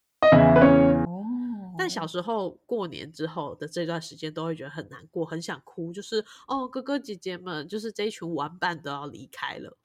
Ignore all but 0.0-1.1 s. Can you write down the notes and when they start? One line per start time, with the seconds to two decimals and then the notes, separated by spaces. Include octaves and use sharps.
0.22 D#5
0.32 E2 C#3 E3 E4 E5
0.56 B4
0.61 C#4 C#5